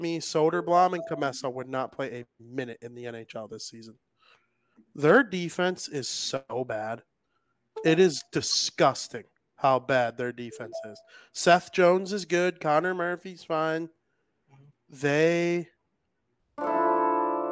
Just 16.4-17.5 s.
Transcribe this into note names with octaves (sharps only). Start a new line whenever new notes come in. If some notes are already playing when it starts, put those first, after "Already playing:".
F3 D4 E4 A4